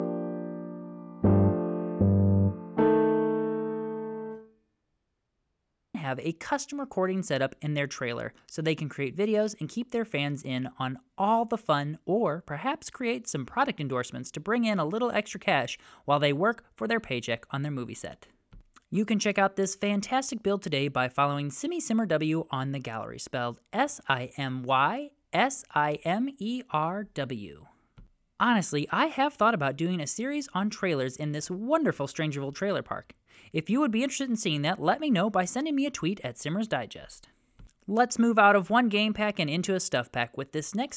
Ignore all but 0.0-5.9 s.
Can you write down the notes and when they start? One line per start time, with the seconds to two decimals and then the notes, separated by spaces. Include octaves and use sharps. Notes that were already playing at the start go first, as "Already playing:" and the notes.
Already playing: F3 A#3 D4 G4
1.23 G2 F3 A3 D4 G4
2.00 G2
2.77 D#3 A3 D#4 A4